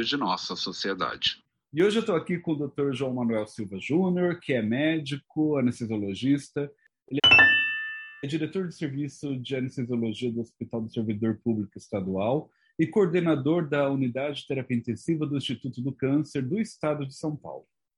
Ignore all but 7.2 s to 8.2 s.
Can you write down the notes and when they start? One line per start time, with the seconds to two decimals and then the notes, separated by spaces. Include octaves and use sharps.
7.24 F#7
7.31 E7
7.39 A6